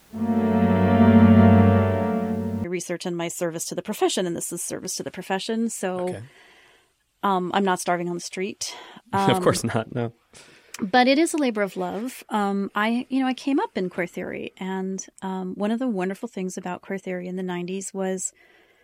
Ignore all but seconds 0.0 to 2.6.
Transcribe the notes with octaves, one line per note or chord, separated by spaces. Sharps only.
G2 F#3 A3 A#3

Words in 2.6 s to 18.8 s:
research, and my service to the profession. And this is service to the profession. So okay. um, I'm not starving on the street. Um, of course not. No. But it is a labor of love. Um, I, you know, I came up in queer theory, and um, one of the wonderful things about queer theory in the '90s was